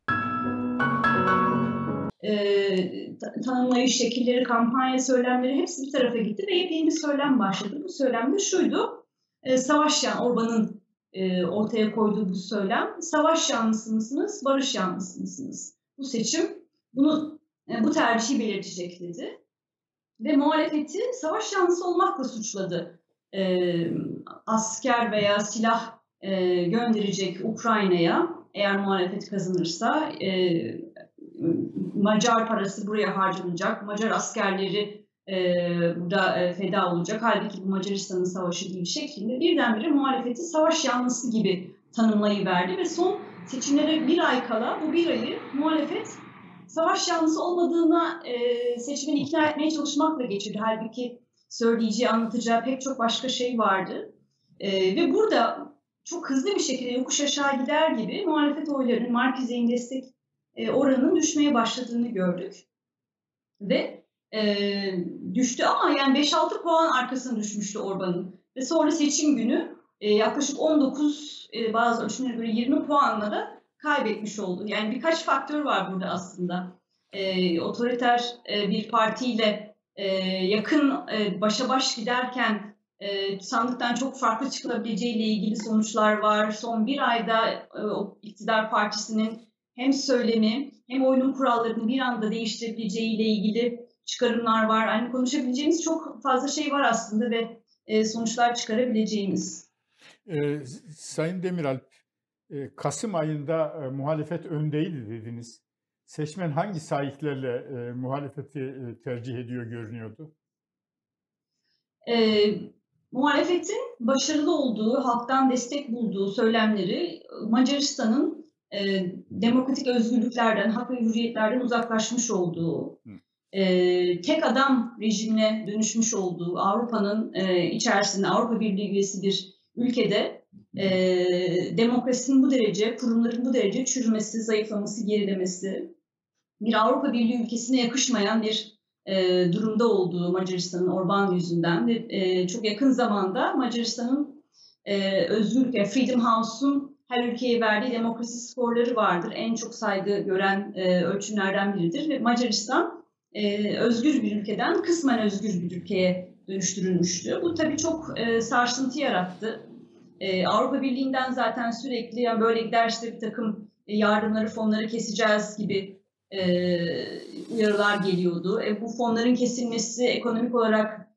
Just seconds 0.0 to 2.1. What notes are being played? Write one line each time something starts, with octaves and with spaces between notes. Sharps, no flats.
B1 E6 G#6
B2 B3
F#1 C#6 F#6
E6 G#6
F#2 F#3 B3
C#6 F#6
F#1
E3 G#3 C#4